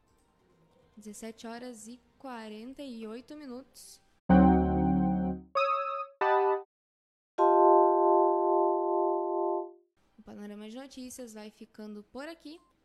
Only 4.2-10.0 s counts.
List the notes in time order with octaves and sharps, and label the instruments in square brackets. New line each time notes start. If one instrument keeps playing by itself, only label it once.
[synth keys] D2 F#3 C4 D#4 F#5 G5
C#5 D#6 E6
G4 D#5 F#5 A5 B5 D#6
[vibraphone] F4 G4 D#5 F5 A5 C6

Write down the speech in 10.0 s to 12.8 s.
O Panorama de Notícias vai ficando por aqui.